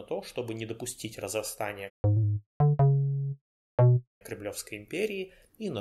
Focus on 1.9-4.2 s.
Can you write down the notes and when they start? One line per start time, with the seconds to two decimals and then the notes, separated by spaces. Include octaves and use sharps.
2.04 G#2
2.17 A2
2.23 G#2
2.60 D3
2.79 C#3
3.79 B2